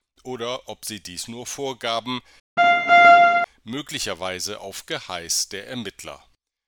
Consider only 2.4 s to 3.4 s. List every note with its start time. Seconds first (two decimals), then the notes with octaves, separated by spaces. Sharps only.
2.58 F5
2.89 F5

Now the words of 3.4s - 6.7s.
möglicherweise auf Geheiß der Ermittler.